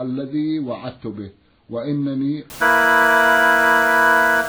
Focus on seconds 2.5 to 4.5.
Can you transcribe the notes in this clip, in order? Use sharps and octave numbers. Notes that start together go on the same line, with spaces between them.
A#3 E4 B4